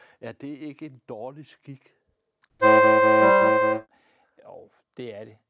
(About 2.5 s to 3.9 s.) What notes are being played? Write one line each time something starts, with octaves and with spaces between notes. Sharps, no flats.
A2 C5
A2
A2
G3
A2
A2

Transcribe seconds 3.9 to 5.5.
Jo, det er det.